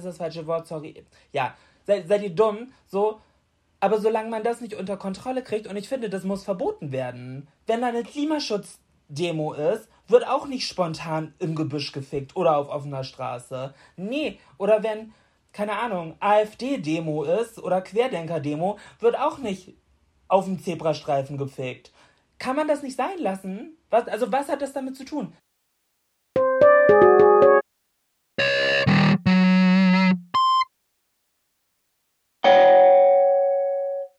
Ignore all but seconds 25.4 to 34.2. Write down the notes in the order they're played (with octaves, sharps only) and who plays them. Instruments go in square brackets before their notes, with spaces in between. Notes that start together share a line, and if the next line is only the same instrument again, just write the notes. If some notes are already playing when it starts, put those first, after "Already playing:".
[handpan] C5
D5
G#4
F#4
G#4
C#5
[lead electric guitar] C#5 D#5
D#3 G3
F#3
C6
[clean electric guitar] C#5 F#5 G5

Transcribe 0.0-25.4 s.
ist das falsche Wort, sorry. Ja, seid, seid ihr dumm, so aber solange man das nicht unter Kontrolle kriegt, und ich finde, das muss verboten werden. Wenn da eine Klimaschutzdemo ist, wird auch nicht spontan im Gebüsch gefickt oder auf offener Straße. Nee, oder wenn, keine Ahnung, AfD-Demo ist oder Querdenker-Demo, wird auch nicht auf dem Zebrastreifen gefickt. Kann man das nicht sein lassen? Was, also was hat das damit zu tun?